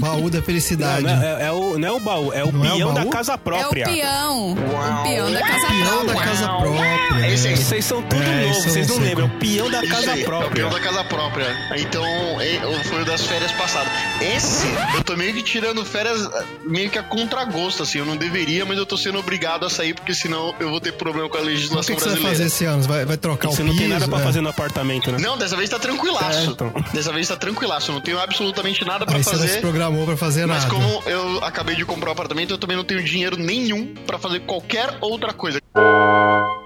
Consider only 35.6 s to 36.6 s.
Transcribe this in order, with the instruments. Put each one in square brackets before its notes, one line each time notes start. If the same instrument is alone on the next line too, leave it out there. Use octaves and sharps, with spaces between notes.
[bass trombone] G#2 [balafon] G#4 A4 E5 [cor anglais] F#5 [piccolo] C6